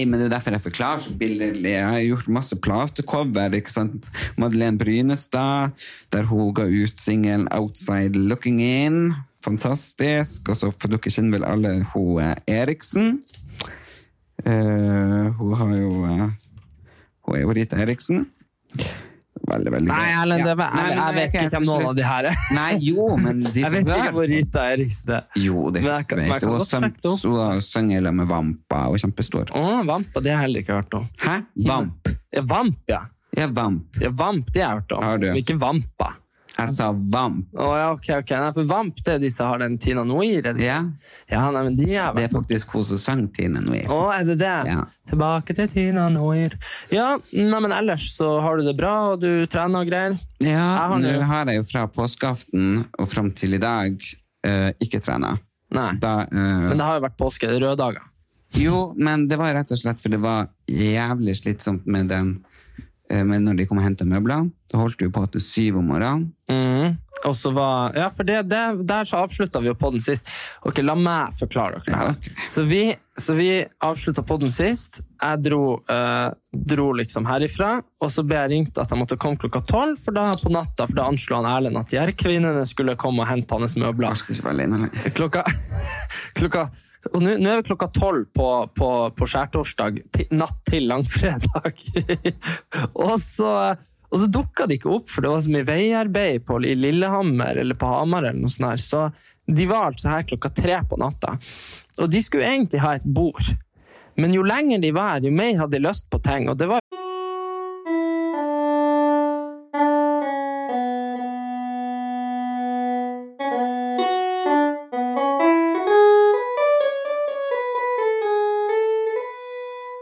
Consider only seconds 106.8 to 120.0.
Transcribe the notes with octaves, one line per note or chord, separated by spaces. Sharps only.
F#4
E4
D4
D4
C#4
B3
B3
C#4
B3
F#4
D4
B3
C#4
E4
F#4
G#4
B4
D5
C#5
D5
C#5
B4
B4
A4
G#4
A4
A4
B4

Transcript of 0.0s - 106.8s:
men det er derfor jeg forklarer så billedlig. Jeg har gjort masse platecover. ikke sant? Madeleine Brynestad, der hun ga ut singelen 'Outside Looking In'. Fantastisk. Og så for dere kjenner vel alle hun er Eriksen. Uh, hun har jo uh, Hun er jo Rita Eriksen. Veldig, veldig Nei. Erlend, Ja. jeg, jeg, jeg vet ikke hvem noen av de her er. Nei, jo, men de Jeg vet ikke hvor Rita er er. Jo, det jeg jeg vet det. Hun sunget sammen med Vampa og kjempestor. Å, Vampa, det har jeg heller ikke hørt om. Hæ? Vamp. Ja, Vamp, ja. Ja, Vamp. ja Vamp, det har jeg hørt om. Har du? Ikke Vampa. Jeg sa Vamp. Å, ja, ok, ok. Nei, for Vamp, det er de som har den Tina Noir. er det? Ja, Ja, nei, men de er det er faktisk hun som sang Tina Noir. Å, er det det? Ja. Tilbake til Tina Noir. Ja, nei, men ellers så har du det bra, og du trener og greier. Ja, har nå har jeg jo fra påskeaften og fram til i dag eh, ikke trena. Nei, Da, eh, men det har jo vært påske, røde dager. Jo, men det var rett og slett for det var jævlig slitsomt med den eh, med når de kom og hentet møblene. Da holdt vi på til syv om morgenen. Mm. Var, ja, for det, det, Der så avslutta vi jo podden sist. Ok, La meg forklare dere det her. Ja, okay. Så vi, så vi avslutta podden sist. Jeg dro, eh, dro liksom herifra, og så ble jeg ringt at jeg måtte komme klokka tolv, for da på natta, for da anslo han Erlend at de her kvinnene skulle komme og hente hans møbler. Klokka, klokka og nå er vi klokka tolv på, på, på skjærtorsdag, natt til langfredag. og så, og så dukka de ikke opp, for det var så mye veiarbeid på, i Lillehammer eller på Hamar. eller noe sånt der. Så de var altså her klokka tre på natta. Og de skulle egentlig ha et bord. Men jo lenger de var her, jo mer hadde de lyst på ting. Og det var